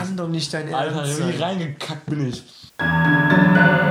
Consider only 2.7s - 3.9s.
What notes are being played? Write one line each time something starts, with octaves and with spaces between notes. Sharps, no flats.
E2 G#6
D3 G#6
F#3 A6
G#1 F#6